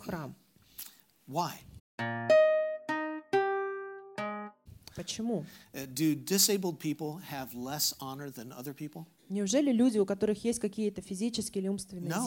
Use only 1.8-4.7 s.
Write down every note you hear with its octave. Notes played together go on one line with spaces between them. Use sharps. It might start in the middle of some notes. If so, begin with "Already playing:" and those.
A#2
D#5
D#4
G4
G#3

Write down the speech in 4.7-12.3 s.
Почему? Uh, do disabled people have less honor than other people? Неужели люди, у которых есть какие-то физические или умственные No.